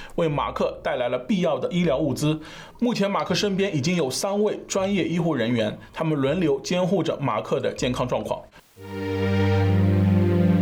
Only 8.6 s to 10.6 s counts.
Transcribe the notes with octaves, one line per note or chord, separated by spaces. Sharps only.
G2 G3 A#4
G4
G2 F3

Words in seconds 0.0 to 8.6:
为马克带来了必要的医疗物资。目前，马克身边已经有三位专业医护人员，他们轮流监护着马克的健康状况。